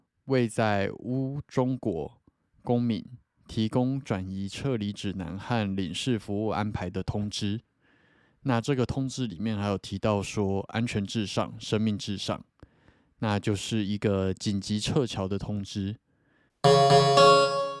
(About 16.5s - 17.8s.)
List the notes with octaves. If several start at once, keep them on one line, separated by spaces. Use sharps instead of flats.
C#3
C#3
C#4